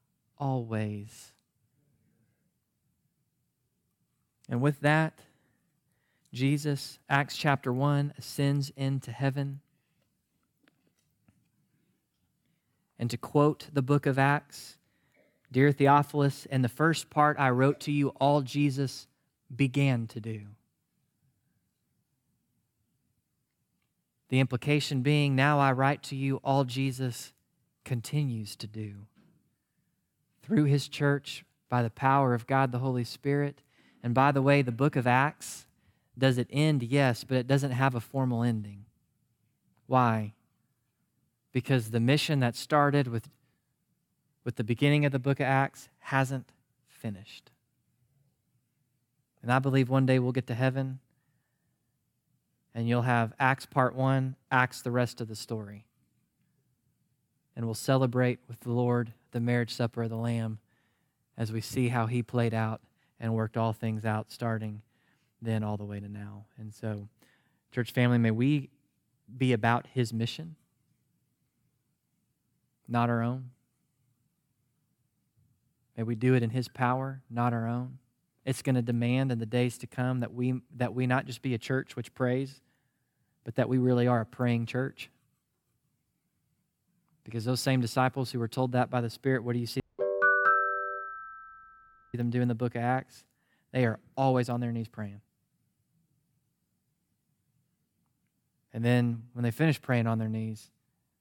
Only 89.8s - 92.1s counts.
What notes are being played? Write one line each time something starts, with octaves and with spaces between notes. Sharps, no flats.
G4 B4 D5
D6 F#6
E6 G6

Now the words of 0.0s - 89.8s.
always. And with that, Jesus, Acts chapter 1, ascends into heaven. And to quote the book of Acts, Dear Theophilus, in the first part I wrote to you all Jesus began to do. The implication being, now I write to you all Jesus continues to do. Through his church, by the power of God the Holy Spirit. And by the way, the book of Acts, does it end? Yes, but it doesn't have a formal ending. Why? Because the mission that started with with the beginning of the book of Acts hasn't finished. And I believe one day we'll get to heaven and you'll have Acts part one, Acts the rest of the story. And we'll celebrate with the Lord the marriage supper of the Lamb as we see how he played out and worked all things out, starting then all the way to now. And so, church family, may we be about his mission, not our own. May we do it in His power, not our own. It's going to demand in the days to come that we, that we not just be a church which prays, but that we really are a praying church. Because those same disciples who were told that by the Spirit, what do you see